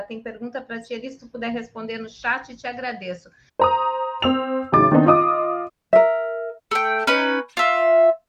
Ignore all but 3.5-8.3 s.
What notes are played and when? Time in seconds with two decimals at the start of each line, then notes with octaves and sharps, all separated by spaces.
3.59 C5 A#5 D#6
4.22 C4 E6 F7
4.72 A1 C#3 F#3 D#4 D6 A6
4.91 D#3 B3 C4 D4 D#4
5.06 F4 D#5 D6 D#6
5.93 A#4 E5
6.71 A3 G5
7.07 C#4 D#4 B4
7.57 F4 E5